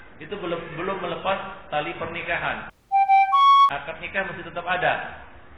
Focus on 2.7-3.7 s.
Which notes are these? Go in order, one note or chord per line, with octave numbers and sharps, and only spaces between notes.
G5
G5
C#6